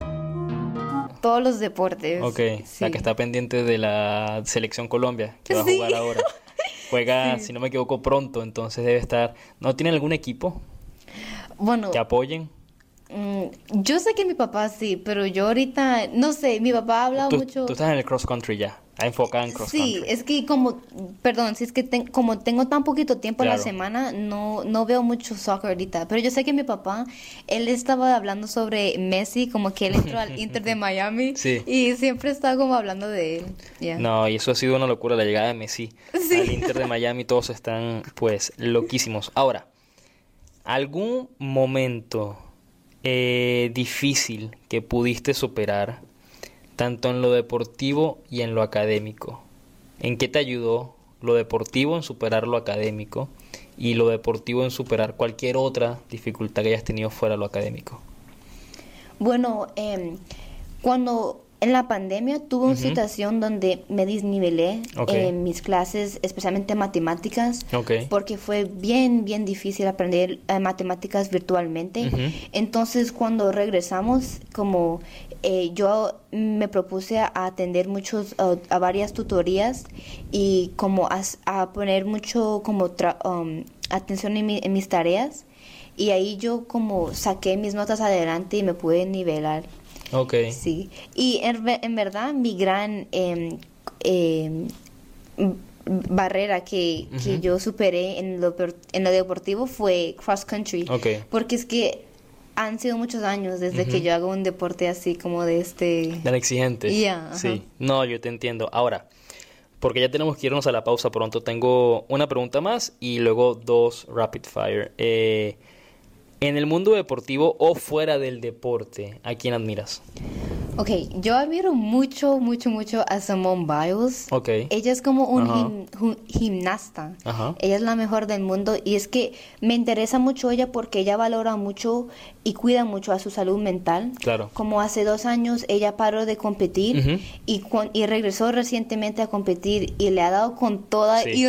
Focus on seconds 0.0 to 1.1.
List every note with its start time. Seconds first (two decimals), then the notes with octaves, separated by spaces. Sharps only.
0.01 D#2 D#3 E4 D#5
0.31 F4
0.49 B2 G3 A#3
0.75 D#3 G4 A#4 F5
0.90 C#4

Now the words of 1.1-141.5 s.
todos los deportes. Ok, sí. la que está pendiente de la selección Colombia, que va a jugar ahora. Juega, si no me equivoco, pronto, entonces debe estar... ¿No tiene algún equipo Bueno, que apoyen? Mm, yo sé que mi papá sí, pero yo ahorita, no sé, mi papá ha hablado Tú, mucho. tú estás en el cross country ya, enfocada en cross Sí, country. es que como, perdón, si es que ten- como tengo tan poquito tiempo a la Claro. semana, no, no veo mucho soccer ahorita. Pero yo sé que mi papá, él estaba hablando sobre Messi, como que él entró al Inter de Miami. Sí. Y siempre está como hablando de él. No, y eso ha sido una locura, la llegada de Messi Sí. al Inter de Miami, todos están pues loquísimos. Ahora, ¿algún momento eh, difícil que pudiste superar, tanto en lo deportivo y en lo académico? ¿En qué te ayudó lo deportivo en superar lo académico y lo deportivo en superar cualquier otra dificultad que hayas tenido fuera de lo académico? Bueno, em, cuando en la pandemia tuve una situación donde me desnivelé Ok. en mis clases, especialmente matemáticas, porque fue bien, bien difícil aprender eh, matemáticas virtualmente. Entonces, cuando regresamos, como eh, yo me propuse a atender muchos, uh, a varias tutorías y como a, a poner mucho como tra- um, atención en, mi- en mis tareas. Y ahí yo como saqué mis notas adelante y me pude nivelar. Ok. Sí, y en, en verdad mi gran em, em, barrera que, que yo superé en lo, en lo deportivo fue cross country. Ok. Porque es que han sido muchos años desde que yo hago un deporte así como de este... Tan exigente. Sí. No, yo te entiendo. Ahora, porque ya tenemos que irnos a la pausa pronto, tengo una pregunta más y luego dos rapid fire. Eh, en el mundo deportivo o fuera del deporte, ¿a quién admiras? Ok, yo admiro mucho, mucho, mucho a Simone Biles. Ok. Ella es como un Ajá. gim- ju- gimnasta. Ajá. Ella es la mejor del mundo y es que me interesa mucho ella porque ella valora mucho y cuida mucho a su salud mental. Claro. Como hace dos años ella paró de competir Ujú. y, cuan- y regresó recientemente a competir y le ha dado con toda Sí. y